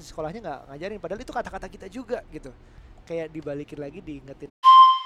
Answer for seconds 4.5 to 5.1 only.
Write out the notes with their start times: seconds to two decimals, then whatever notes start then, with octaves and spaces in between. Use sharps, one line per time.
4.64 C6